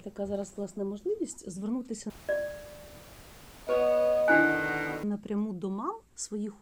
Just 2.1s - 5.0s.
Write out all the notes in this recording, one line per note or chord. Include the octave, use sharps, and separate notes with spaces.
D5
B3 B4 C#5 D#5
B2 D3 D#3 D4 E4 G#5 F#6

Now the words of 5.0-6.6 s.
напряму до мам своїх